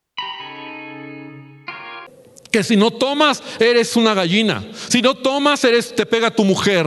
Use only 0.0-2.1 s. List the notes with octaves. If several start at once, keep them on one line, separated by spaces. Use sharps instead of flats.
G4 A#5 B5
C#3 D#4 A4 G#5
F4 G4 A#4 C#5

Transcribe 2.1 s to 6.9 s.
que si no tomas eres una gallina, si no tomas eres te pega tu mujer,